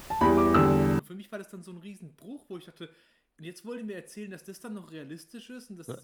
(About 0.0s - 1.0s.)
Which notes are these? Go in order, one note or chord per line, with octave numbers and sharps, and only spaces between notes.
A5
E2 E3 G3 B5
D6
E2 D3 G3 E6